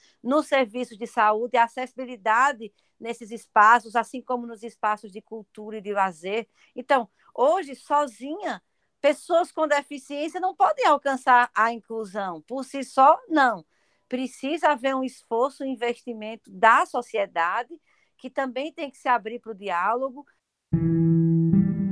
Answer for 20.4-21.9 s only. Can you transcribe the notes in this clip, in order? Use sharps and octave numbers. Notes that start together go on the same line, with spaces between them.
E3
G3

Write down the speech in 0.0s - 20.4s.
no serviço de saúde, a acessibilidade nesses espaços, assim como nos espaços de cultura e de lazer. Então, hoje, sozinha, pessoas com deficiência não podem alcançar a inclusão. Por si só, não precisa haver um esforço, um investimento da sociedade, que também tem que se abrir para o diálogo,